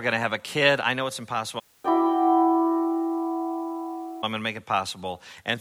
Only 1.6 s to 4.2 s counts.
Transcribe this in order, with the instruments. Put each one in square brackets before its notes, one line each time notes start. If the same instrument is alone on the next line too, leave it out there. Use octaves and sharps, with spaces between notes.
[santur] E4 F#4 D5 G5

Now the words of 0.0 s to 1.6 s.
going to have a kid. I know it's impossible.